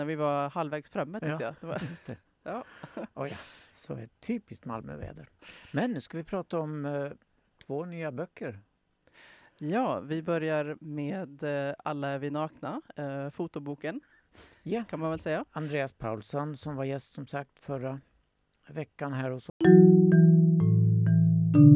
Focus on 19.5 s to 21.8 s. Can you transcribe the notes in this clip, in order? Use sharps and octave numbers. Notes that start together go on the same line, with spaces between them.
E4
E3 F#3 F#4
E3
A2
E3
B2 D3 D4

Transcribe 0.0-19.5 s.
vi var halvvägs framme tyckte Ja. jag. Just det. ja. Oh ja, så är typiskt Malmöväder. Men nu ska vi prata om eh, två nya böcker. Ja, vi börjar med eh, Alla är vi nakna, eh, fotoboken Ja, kan man väl säga. Andreas Paulsson som var gäst som sagt förra veckan här hos